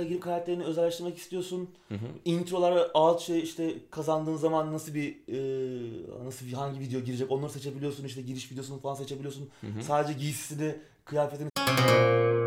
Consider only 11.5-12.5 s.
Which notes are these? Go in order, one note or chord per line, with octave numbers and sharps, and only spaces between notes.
C#4
C3
B2
A#2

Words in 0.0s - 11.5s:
girip karakterini özelleştirmek istiyorsun. Hı hı. introlar ağaç şey işte kazandığın zaman nasıl bir e, nasıl bir hangi video girecek onları seçebiliyorsun işte giriş videosunu falan seçebiliyorsun. Hı hı. Sadece giysisini, kıyafetini,